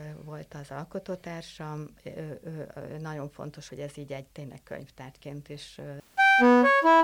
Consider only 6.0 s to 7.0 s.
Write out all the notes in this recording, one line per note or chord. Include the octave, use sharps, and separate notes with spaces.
G5
B3
C#5
E4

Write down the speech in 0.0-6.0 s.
volt az alkotótársam, ő, ő, ő, nagyon fontos, hogy ez így egy tényleg könyvtárgyként is